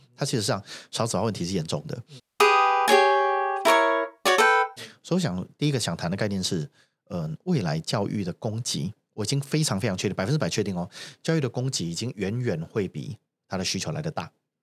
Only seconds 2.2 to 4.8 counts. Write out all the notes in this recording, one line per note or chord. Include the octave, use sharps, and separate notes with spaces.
G4 G#4 B4 D#6
G4 G#4 C#5 G#5
E4 A#4 C#5 C#6
F#4 C#5 D5
A4 B4 G5